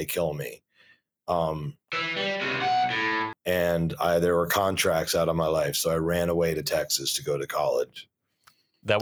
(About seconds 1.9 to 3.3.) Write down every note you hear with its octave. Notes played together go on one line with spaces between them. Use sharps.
E3
G3
C#2 C3
B1 F#5
A2